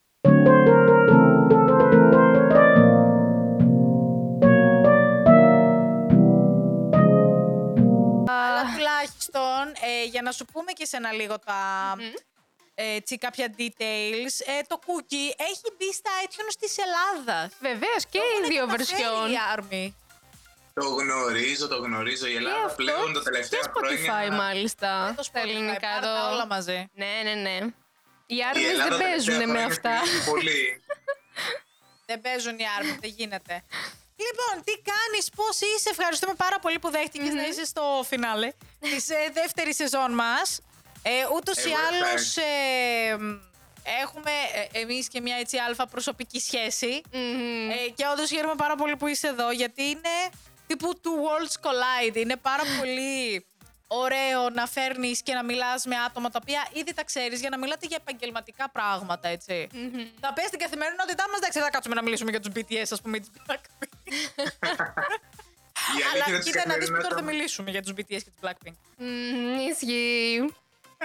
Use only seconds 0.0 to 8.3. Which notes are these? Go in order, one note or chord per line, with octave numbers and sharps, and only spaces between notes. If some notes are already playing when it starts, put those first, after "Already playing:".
D3 F#3 A3 C4 C#5
C5
A#4
A#4
C#3 E3 A3 C4 A4
A4
C5
B4
E3 A3 C4 A#4
C5
C#5
D#5
D5
A#2 F3 A#3
C3 F3 A#3
B2 F#3 A#3 C#5
D5
D#3 F#3 A#3 E5
C3 E3 G3 B3
C#3 F3 G#3 D#5
B2 G3 A#3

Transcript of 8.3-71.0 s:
Αλλά τουλάχιστον ε, για να σου πούμε και σε ένα λίγο τα. ε, Έτσι, κάποια details. Ε, το cookie έχει μπει στα iTunes της Ελλάδας. Βεβαίως και οι δύο version. Η Army. Το γνωρίζω, το γνωρίζω. Η Και Ελλάδα αυτό πλέον τα τελευταία και Spotify χρόνια. μάλιστα. Το Στα Spotify, ελληνικά πάρε τα εδώ. όλα μαζί. Ναι, ναι, ναι. Οι Η άρμες Ελλάδα δεν τα τελευταία παίζουν με χρόνια αυτά. στηρίζει Πολύ. Δεν παίζουν οι Army, δεν γίνεται. Λοιπόν, τι κάνεις, πώς είσαι, ευχαριστούμε πάρα πολύ που δέχτηκες να είσαι στο φινάλε της ε, δεύτερης σεζόν μας. Ε, ούτως ή Εγώ άλλως ευχαριστώ. ε, μ, έχουμε ε, εμείς και μια έτσι αλφα προσωπική σχέση. Μμμ. Ε, και όντως χαίρομαι πάρα πολύ που είσαι εδώ, γιατί είναι τύπου two worlds collide. Είναι πάρα πολύ ωραίο να φέρνεις και να μιλάς με άτομα τα οποία ήδη τα ξέρεις για να μιλάτε για επαγγελματικά πράγματα, έτσι. Θα πες στην καθημερινότητά μας, εντάξει, θα κάτσουμε να μιλήσουμε για τους BTS, ας πούμε, ή τους Blackpink. Η αλήθεια Αλλά είναι ότι κοίτα να δεις που τώρα θα καθημερινότητα- μιλήσουμε για τους BTS και τους Blackpink. Μμμ, Ισχύει.